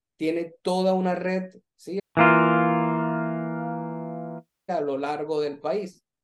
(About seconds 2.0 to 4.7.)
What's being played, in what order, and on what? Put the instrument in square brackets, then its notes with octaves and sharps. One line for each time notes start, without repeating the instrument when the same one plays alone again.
[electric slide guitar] E3 A#3 F4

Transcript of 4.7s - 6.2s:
A lo largo del país.